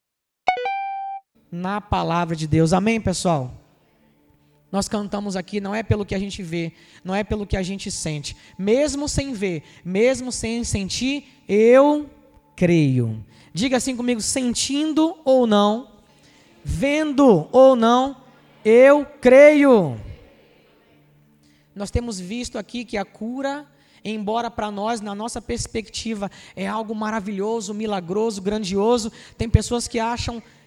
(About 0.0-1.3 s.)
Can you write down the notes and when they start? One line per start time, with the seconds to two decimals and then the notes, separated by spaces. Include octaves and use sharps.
0.48 F#5
0.57 B4
0.65 G5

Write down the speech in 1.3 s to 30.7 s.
na palavra de Deus. Amém, pessoal? Nós cantamos aqui não é pelo que a gente vê, não é pelo que a gente sente. Mesmo sem ver, mesmo sem sentir, eu creio. Diga assim comigo: sentindo ou não, vendo ou não, eu creio. Nós temos visto aqui que a cura, embora para nós, na nossa perspectiva, é algo maravilhoso, milagroso, grandioso, tem pessoas que acham